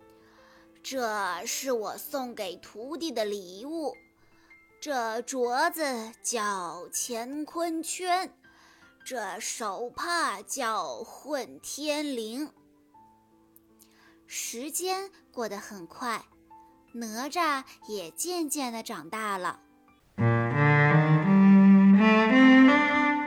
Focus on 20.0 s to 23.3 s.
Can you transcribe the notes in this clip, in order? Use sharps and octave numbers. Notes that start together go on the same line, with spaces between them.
A#2
D3
D#3
G3
A3
C4
D4